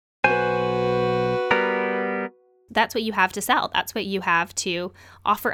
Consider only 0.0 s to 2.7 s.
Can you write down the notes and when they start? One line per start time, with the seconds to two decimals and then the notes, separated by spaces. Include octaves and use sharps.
0.24 B1 F#4 B4 C5 G#5
1.51 G3 B3 A#4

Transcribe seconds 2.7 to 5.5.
that's what you have to sell. That's what you have to offer